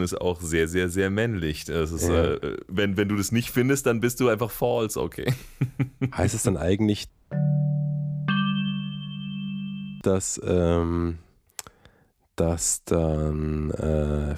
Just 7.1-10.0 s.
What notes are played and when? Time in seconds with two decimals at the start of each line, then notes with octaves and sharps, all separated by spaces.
7.32 D3 F#3
8.28 G3 E7 G7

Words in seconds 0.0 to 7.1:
ist auch sehr, sehr, sehr männlich. Das ist, ja. äh, wenn, wenn du das nicht findest, dann bist du einfach false, okay. heißt es dann eigentlich,